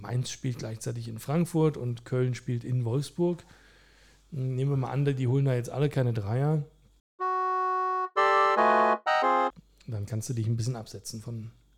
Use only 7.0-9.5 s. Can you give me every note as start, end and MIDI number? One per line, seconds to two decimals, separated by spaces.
7.20 8.05 66
8.17 8.55 67
8.17 8.55 69
8.17 8.55 74
8.17 8.55 84
8.17 8.55 88
8.57 8.93 57
8.57 8.93 65
8.57 8.93 66
8.57 8.93 71
8.57 8.93 75
8.57 8.93 80
9.07 9.22 75
9.07 9.22 78
9.07 9.22 79
9.07 9.22 82
9.07 9.22 88
9.07 9.22 90
9.23 9.47 60
9.23 9.47 65
9.23 9.47 68
9.23 9.47 72
9.23 9.47 84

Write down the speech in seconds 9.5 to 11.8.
Dann kannst du dich ein bisschen absetzen von,